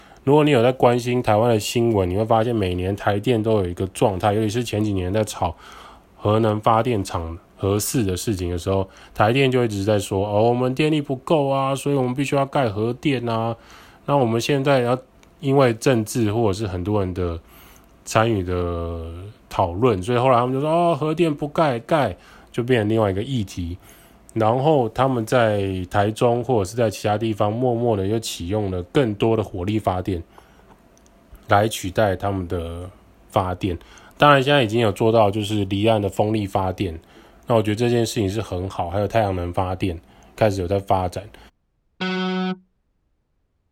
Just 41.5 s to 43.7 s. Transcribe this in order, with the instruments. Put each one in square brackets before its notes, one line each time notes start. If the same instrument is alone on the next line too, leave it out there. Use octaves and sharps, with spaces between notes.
[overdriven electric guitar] F#3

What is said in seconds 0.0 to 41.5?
如果你有在关心台湾的新闻，你会发现每年台电都有一个状态，尤其是前几年在炒核能发电厂核四的事情的时候，台电就一直在说：“哦，我们电力不够啊，所以我们必须要盖核电啊。”那我们现在要因为政治或者是很多人的。参与的讨论，所以后来他们就说：“哦，核电不盖盖，就变成另外一个议题。”然后他们在台中或者是在其他地方，默默的又启用了更多的火力发电来取代他们的发电。当然，现在已经有做到就是离岸的风力发电。那我觉得这件事情是很好，还有太阳能发电开始有在发展。